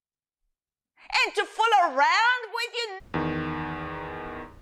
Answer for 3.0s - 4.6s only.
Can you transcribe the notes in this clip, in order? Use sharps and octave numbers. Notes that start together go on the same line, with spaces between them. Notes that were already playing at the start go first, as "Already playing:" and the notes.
E2 D#3